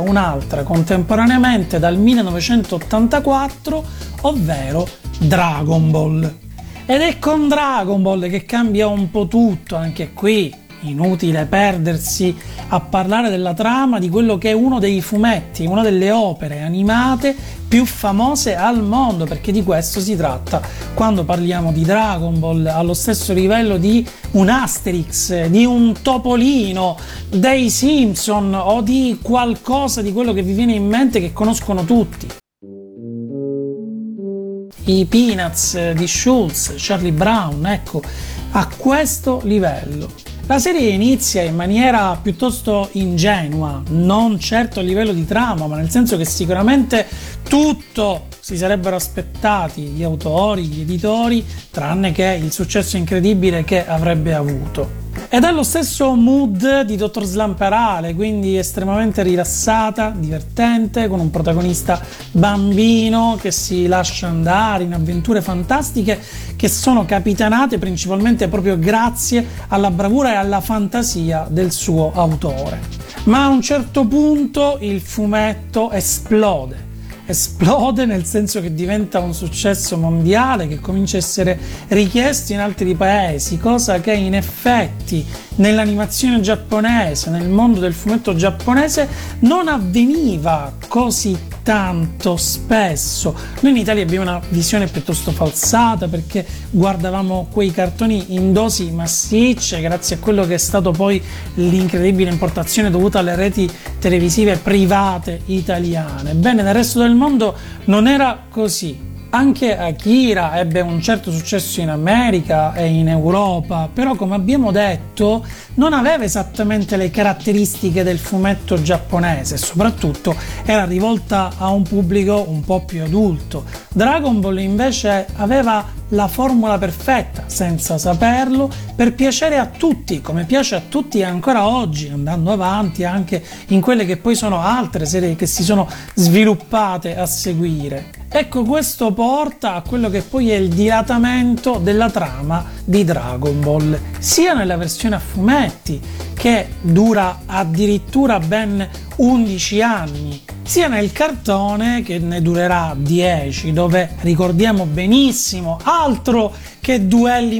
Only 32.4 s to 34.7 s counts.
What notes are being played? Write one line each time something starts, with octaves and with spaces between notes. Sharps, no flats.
G2
A#2
C#3
A3
G3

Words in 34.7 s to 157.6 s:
i Peanuts di Schultz, Charlie Brown, ecco, a questo livello. La serie inizia in maniera piuttosto ingenua, non certo a livello di trama, ma nel senso che sicuramente tutto si sarebbero aspettati gli autori, gli editori, tranne che il successo incredibile che avrebbe avuto. Ed è lo stesso mood di Dottor Slamperale, quindi estremamente rilassata, divertente, con un protagonista bambino che si lascia andare in avventure fantastiche che sono capitanate principalmente proprio grazie alla bravura e alla fantasia del suo autore. Ma a un certo punto il fumetto esplode esplode nel senso che diventa un successo mondiale che comincia a essere richiesto in altri paesi, cosa che in effetti nell'animazione giapponese, nel mondo del fumetto giapponese non avveniva così tanto spesso. Noi in Italia abbiamo una visione piuttosto falsata perché guardavamo quei cartoni in dosi massicce grazie a quello che è stato poi l'incredibile importazione dovuta alle reti televisive private italiane. Bene, nel resto del mondo non era così. Anche Akira ebbe un certo successo in America e in Europa, però come abbiamo detto non aveva esattamente le caratteristiche del fumetto giapponese soprattutto era rivolta a un pubblico un po' più adulto. Dragon Ball invece aveva la formula perfetta, senza saperlo, per piacere a tutti, come piace a tutti ancora oggi, andando avanti anche in quelle che poi sono altre serie che si sono sviluppate a seguire. Ecco, questo porta a quello che poi è il dilatamento della trama di Dragon Ball, sia nella versione a fumetti, che dura addirittura ben 11 anni, sia nel cartone che ne durerà 10, dove ricordiamo benissimo altro che duelli